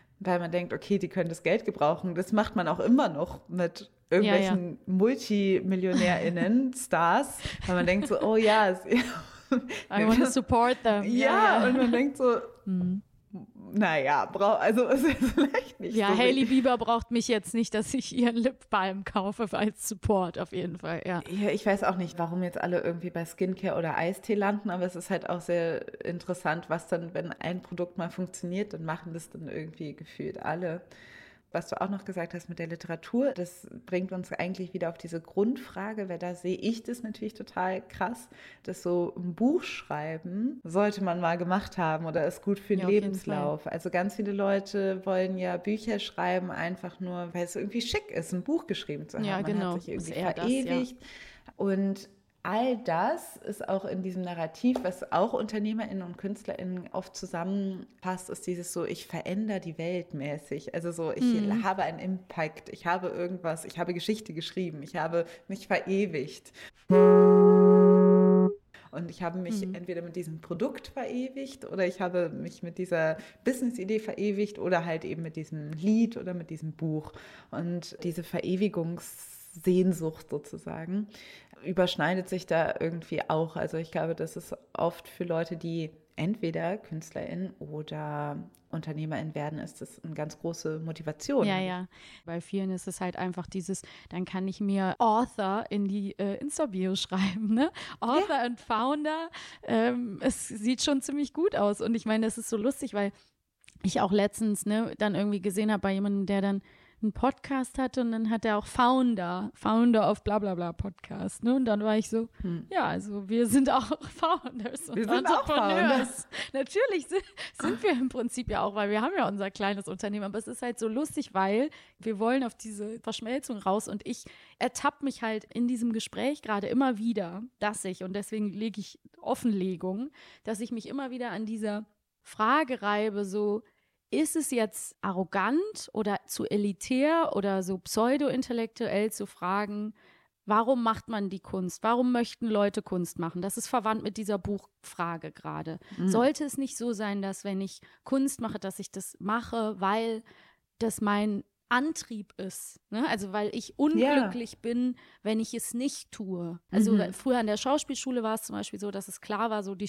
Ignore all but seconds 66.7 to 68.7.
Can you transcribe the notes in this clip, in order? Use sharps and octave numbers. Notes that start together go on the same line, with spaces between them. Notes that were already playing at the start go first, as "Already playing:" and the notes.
F#3 G#4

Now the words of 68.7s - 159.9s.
Und ich habe mich mhm. entweder mit diesem Produkt verewigt oder ich habe mich mit dieser Business-Idee verewigt oder halt eben mit diesem Lied oder mit diesem Buch. Und diese Verewigungs- Sehnsucht sozusagen, überschneidet sich da irgendwie auch. Also ich glaube, das ist oft für Leute, die entweder Künstlerin oder Unternehmerin werden, ist das eine ganz große Motivation. Ja, ja. Bei vielen ist es halt einfach dieses, dann kann ich mir Author in die äh, Insta-Bio schreiben, ne? Author ja. und Founder. Ähm, es sieht schon ziemlich gut aus. Und ich meine, das ist so lustig, weil ich auch letztens ne, dann irgendwie gesehen habe bei jemandem, der dann einen Podcast hatte und dann hat er auch Founder, Founder of bla bla bla Podcast. Ne? Und dann war ich so, hm. ja, also wir sind auch Founders und wir sind Entrepreneurs. Auch Founders. Natürlich sind, sind wir im Prinzip ja auch, weil wir haben ja unser kleines Unternehmen, aber es ist halt so lustig, weil wir wollen auf diese Verschmelzung raus und ich ertappe mich halt in diesem Gespräch gerade immer wieder, dass ich, und deswegen lege ich Offenlegung, dass ich mich immer wieder an dieser Frage reibe, so, ist es jetzt arrogant oder zu elitär oder so pseudo-intellektuell zu fragen, warum macht man die Kunst? Warum möchten Leute Kunst machen? Das ist verwandt mit dieser Buchfrage gerade. Mhm. Sollte es nicht so sein, dass wenn ich Kunst mache, dass ich das mache, weil das mein Antrieb ist. Ne? Also weil ich unglücklich ja. bin, wenn ich es nicht tue. Also mhm. früher an der Schauspielschule war es zum Beispiel so, dass es klar war, so die